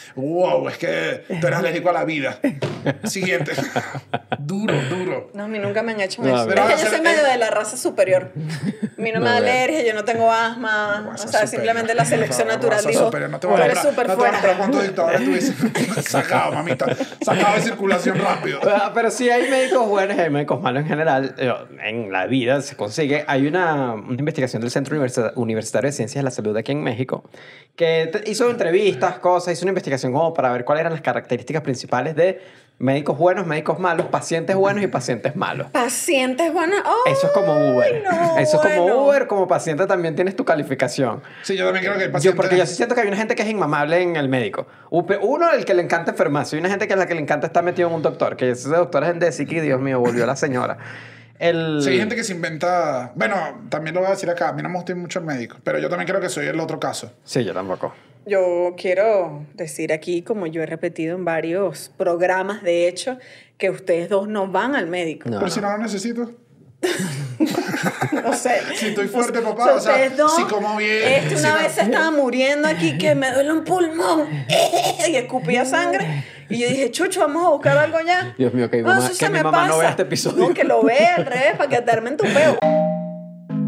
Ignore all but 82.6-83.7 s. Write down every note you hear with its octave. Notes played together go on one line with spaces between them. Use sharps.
F3 A#3 D4 D#5 G5
D#3 G#3 C4